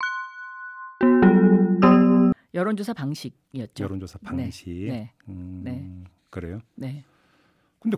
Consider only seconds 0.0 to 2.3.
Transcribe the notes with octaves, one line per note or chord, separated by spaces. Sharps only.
C6 F#6
B3 F#4
F#3 G3 F4 A4
F#3 B3 G4 D5 D#6 E6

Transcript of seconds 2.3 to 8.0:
여론조사 방식이었죠. 여론조사 방식. 네. 음, 네. 그래요? 네. 근데